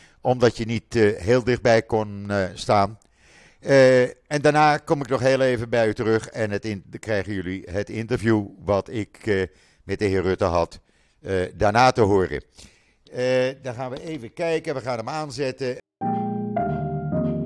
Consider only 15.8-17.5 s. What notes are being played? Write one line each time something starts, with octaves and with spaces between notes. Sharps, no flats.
A#2 F3 G#3 G5
D#2 D3 G3 F5
F2 D#3 G3 A#3 D#5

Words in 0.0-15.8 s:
Omdat je niet uh, heel dichtbij kon uh, staan. en daarna kom ik nog heel even bij u terug. En het krijgen jullie het interview wat ik met de heer Rutte had. daarna te horen. dan gaan we even kijken. We gaan hem aanzetten.